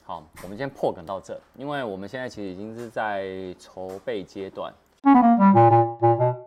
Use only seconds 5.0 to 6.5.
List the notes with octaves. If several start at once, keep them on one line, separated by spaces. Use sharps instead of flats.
C#4
B3
A#3
G3
A#2
A#2
A#2
B2